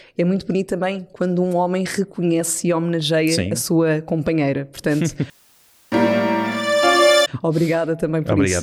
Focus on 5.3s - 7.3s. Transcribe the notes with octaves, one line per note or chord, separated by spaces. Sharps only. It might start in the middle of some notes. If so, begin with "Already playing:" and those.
A2 G3 A#3
D5 A6
C#4 F4 F5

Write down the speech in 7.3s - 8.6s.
obrigada também por Obrigado.